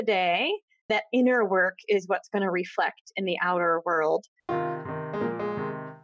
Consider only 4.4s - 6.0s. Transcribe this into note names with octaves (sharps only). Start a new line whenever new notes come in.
C3 D#3 F4
C3 D#3
G#3
A#2 F3 A#3
G#3
C3 D#3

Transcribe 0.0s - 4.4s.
day, that inner work is what's going to reflect in the outer world.